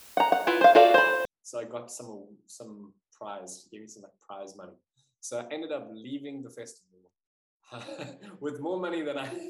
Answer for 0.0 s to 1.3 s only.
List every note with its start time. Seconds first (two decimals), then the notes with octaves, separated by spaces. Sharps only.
0.17 F#5 A#5
0.32 F#5
0.47 E4 F4 B4
0.61 C5 F5
0.75 F4 F#4 A4 D5 F5
0.94 C5 B5